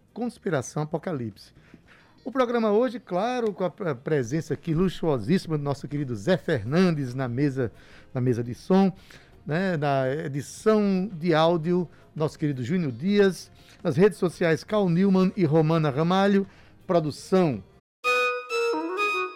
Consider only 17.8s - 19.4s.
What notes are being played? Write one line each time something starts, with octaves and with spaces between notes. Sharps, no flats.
B4 D#6
A#4 E6
D#4
E4
F#4
G#4 D#6
F#4